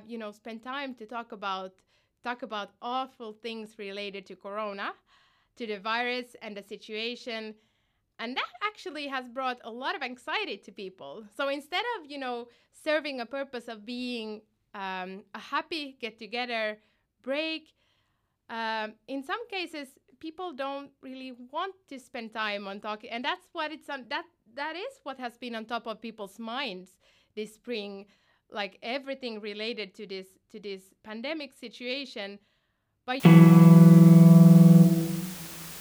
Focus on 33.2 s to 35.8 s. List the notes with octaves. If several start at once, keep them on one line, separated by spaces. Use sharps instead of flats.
E3 F#3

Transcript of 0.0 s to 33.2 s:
you know, spent time to talk about talk about awful things related to corona, to the virus and the situation, and that actually has brought a lot of anxiety to people. So instead of, you know, serving a purpose of being um, a happy get together break, um, in some cases, people don't really want to spend time on talking. And that's what it's on, that, that is what has been on top of people's minds this spring, like everything related to this, to this pandemic situation. But,